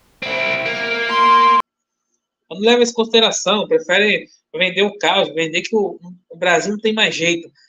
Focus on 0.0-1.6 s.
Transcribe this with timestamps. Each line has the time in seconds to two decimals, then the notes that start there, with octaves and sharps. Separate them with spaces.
0.22 C4 E4
0.66 A#3
1.09 C6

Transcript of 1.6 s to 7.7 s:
Não leva isso em consideração, preferem vender o caos, vender que o, o Brasil não tem mais jeito